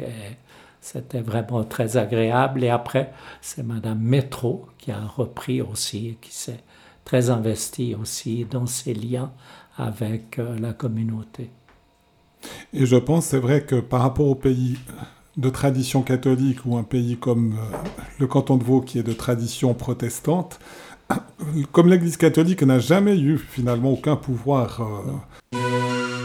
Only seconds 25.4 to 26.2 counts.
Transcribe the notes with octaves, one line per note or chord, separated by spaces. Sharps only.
B2 B4
B2 F6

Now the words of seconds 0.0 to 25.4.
Et c'était vraiment très agréable. Et après, c'est Mme Métro qui a repris aussi, qui s'est très investie aussi dans ses liens avec euh, la communauté. Et je pense, c'est vrai que par rapport au pays de tradition catholique ou un pays comme euh, le canton de Vaud qui est de tradition protestante, comme l'Église catholique n'a jamais eu finalement aucun pouvoir euh,